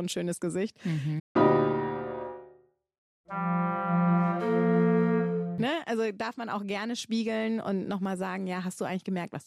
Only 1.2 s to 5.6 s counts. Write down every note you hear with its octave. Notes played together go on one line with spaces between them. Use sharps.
D2 A#2 D#4 G4 B5
F3 G3
A#3 A4